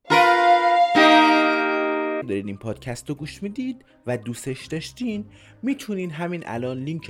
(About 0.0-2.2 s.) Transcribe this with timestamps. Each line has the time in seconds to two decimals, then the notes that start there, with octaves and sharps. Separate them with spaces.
0.10 F4 A#4 B4 F5
0.95 A#3 D#4 G4